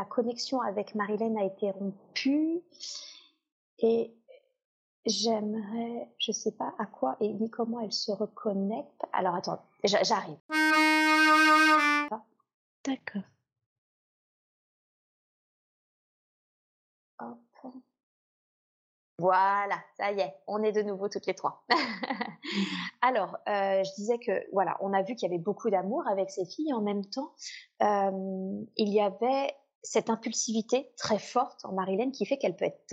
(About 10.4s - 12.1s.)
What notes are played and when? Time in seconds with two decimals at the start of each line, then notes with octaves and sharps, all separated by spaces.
10.52 D#4
10.72 D#4
11.77 D4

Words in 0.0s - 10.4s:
connexion avec Marilyn a été rompue et j'aimerais, je sais pas à quoi et ni comment elle se reconnecte. Alors attends, j'arrive.